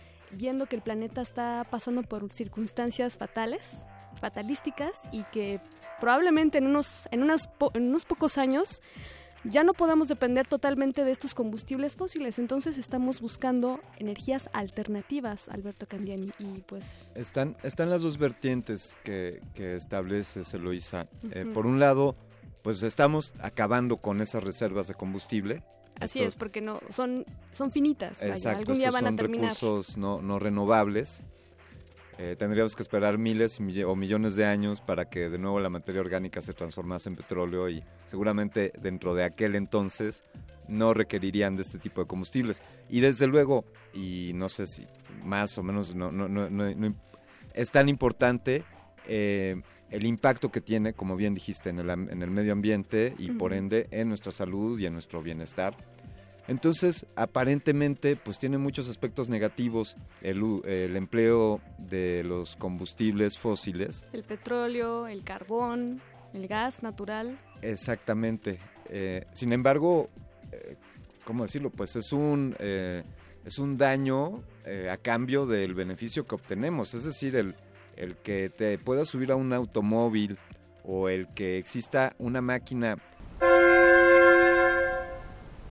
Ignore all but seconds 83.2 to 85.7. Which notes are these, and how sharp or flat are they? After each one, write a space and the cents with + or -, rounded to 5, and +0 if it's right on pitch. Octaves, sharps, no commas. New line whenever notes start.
F4 -10 C5 +25 F#5 +0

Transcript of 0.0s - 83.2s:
viendo que el planeta está pasando por circunstancias fatales, fatalísticas y que probablemente en unos, en unas en unos pocos años ya no podamos depender totalmente de estos combustibles fósiles. Entonces estamos buscando energías alternativas, Alberto Candiani, y pues Están, están las dos vertientes que, que estableces, Eloisa. Eh, Ujú. por un lado, pues estamos acabando con esas reservas de combustible. así Estos- es, porque no son, son finitas. vaya, Exacto, algún día estos van a son terminar. recursos no, no renovables. Eh, tendríamos que esperar miles o millones de años para que de nuevo la materia orgánica se transformase en petróleo y seguramente dentro de aquel entonces no requerirían de este tipo de combustibles. Y desde luego, y no sé si más o menos no, no, no, no- es tan importante eh, el impacto que tiene, como bien dijiste, en el, en el medio ambiente y por ende en nuestra salud y en nuestro bienestar. Entonces, aparentemente, pues tiene muchos aspectos negativos el, el empleo de los combustibles fósiles. El petróleo, el carbón, el gas natural. Exactamente. Eh, sin embargo, eh, ¿cómo decirlo? Pues es un, eh, es un daño eh, a cambio del beneficio que obtenemos. Es decir, el, el que te puedas subir a un automóvil o el que exista una máquina.